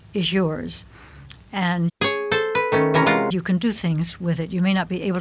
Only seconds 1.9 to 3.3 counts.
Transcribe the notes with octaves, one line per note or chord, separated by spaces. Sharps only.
G#4 C#5
A4 C5
B4
D#3 A3 C#4
C3 E3 C#4 A#4
G#3 F4 F#5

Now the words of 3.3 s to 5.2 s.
you can do things with it. You may not be able